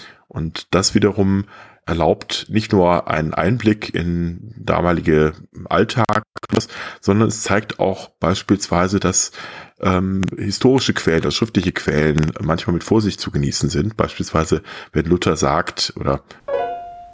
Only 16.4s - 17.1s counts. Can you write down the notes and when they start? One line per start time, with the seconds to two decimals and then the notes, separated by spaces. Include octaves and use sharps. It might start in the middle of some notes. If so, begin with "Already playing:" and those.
16.48 C#5
16.53 B4
16.58 F5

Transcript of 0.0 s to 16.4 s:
Und das wiederum erlaubt nicht nur einen Einblick in damalige Alltag, sondern es zeigt auch beispielsweise, dass ähm, historische Quellen, also schriftliche Quellen manchmal mit Vorsicht zu genießen sind. Beispielsweise, wenn Luther sagt oder